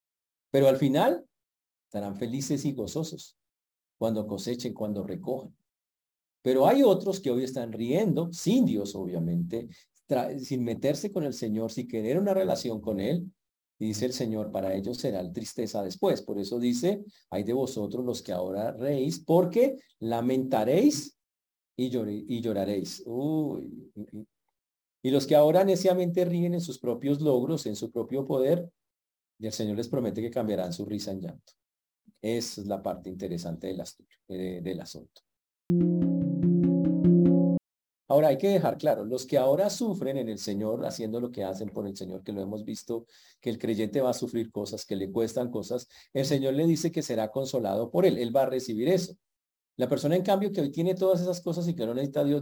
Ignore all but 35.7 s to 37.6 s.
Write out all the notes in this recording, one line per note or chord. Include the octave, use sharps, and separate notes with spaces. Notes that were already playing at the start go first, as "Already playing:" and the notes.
Already playing: F3
D#4
C#4
D3
F3
C#4
D#4
F3
C#4